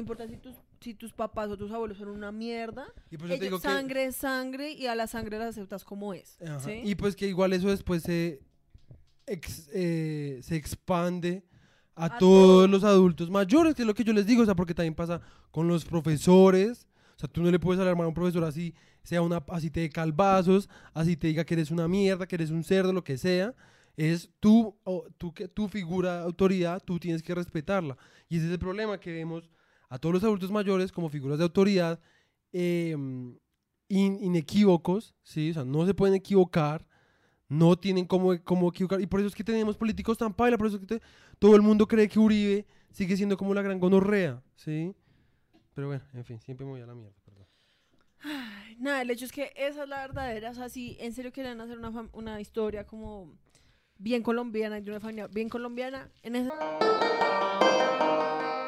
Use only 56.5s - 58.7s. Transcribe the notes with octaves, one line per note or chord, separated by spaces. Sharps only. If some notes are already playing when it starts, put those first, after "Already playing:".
Already playing: D#4
D#3
C4 A4
D#4 A#4
G3 A#4
G3
D#3 C5
C4
D#3
D#4
C4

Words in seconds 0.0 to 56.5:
importa si tus, si tus papás o tus abuelos son una mierda. Y por eso te Ella- digo que- sangre es sangre y a la sangre la aceptas como es. ¿sí? Y pues que igual eso después se, ex- eh, se expande a, A todos todos. los adultos mayores, que es lo que yo les digo, o sea, porque también pasa con los profesores. O sea, tú no le puedes alarmar a un profesor así, sea una, así te dé calvazos, así te diga que eres una mierda, que eres un cerdo, lo que sea. Es tú, o tú que tu figura de autoridad, tú tienes que respetarla. Y ese es el problema que vemos a todos los adultos mayores como figuras de autoridad eh, in- inequívocos, ¿sí? O sea, no se pueden equivocar, no tienen cómo, cómo equivocar. Y por eso es que tenemos políticos tan paila, por eso es que te- todo el mundo cree que Uribe sigue siendo como la gran gonorrea, ¿sí? Pero bueno, en fin, siempre me voy a la mierda, perdón. Ay, Nada, el hecho es que esa es la verdadera, o sea, si en serio quieren hacer una, una historia como bien colombiana, de una familia bien colombiana, en ese